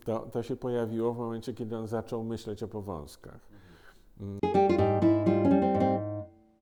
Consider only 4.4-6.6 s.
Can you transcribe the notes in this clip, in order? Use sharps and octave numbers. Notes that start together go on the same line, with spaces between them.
G#4
G3 G4
F4
G#2 G4
G#2 E4
G3 F4
C#4
G3
C4
G#2
C4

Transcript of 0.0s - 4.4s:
To, to się pojawiło w momencie, kiedy on zaczął myśleć o powązkach. Mhm.